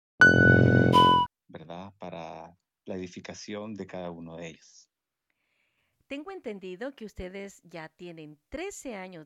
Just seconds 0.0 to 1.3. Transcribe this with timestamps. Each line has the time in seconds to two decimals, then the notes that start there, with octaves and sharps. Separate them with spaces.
0.21 F1 G2 B2 F#5 F#6
0.93 B5